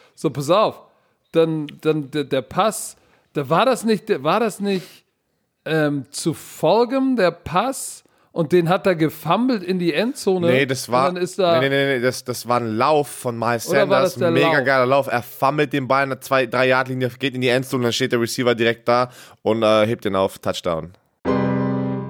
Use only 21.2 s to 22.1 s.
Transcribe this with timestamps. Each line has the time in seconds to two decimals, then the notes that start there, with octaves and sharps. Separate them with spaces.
21.25 F2 C3 G3 G#4 B4 C6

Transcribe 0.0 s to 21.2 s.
So, pass auf. Dann, dann der, der Pass, da war das nicht, der- war das nicht ähm, zu folgen, der Pass? Und den hat er gefummelt in die Endzone. Nee, das war. Und dann ist da, nee, nee, nee, das, das war ein Lauf von Miles war Sanders. der Mega Lauf? geiler Lauf. Er fummelt den Ball in der 2, 3 Yard Linie, geht in die Endzone, dann steht der Receiver direkt da und äh, hebt den auf Touchdown.